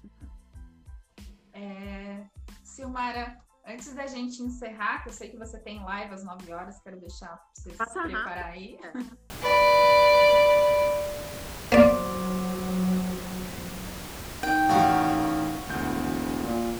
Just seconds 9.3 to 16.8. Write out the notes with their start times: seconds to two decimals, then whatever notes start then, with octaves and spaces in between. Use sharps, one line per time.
9.42 B4 D5
11.72 F#3 A#3 C5 D5 D6
14.43 D#3 G5
14.69 A1 F#4 G4 F5 F#5
15.69 E1 D2 G6
16.43 A#2